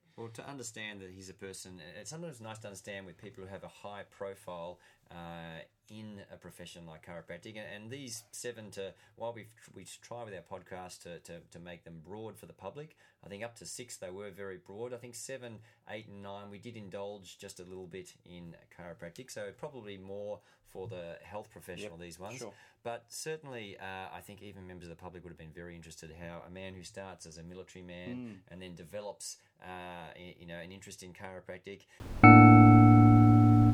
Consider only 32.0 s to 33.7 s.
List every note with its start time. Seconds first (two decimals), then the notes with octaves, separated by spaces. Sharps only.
32.23 A2 A#3 D4 F#5 E6 C#7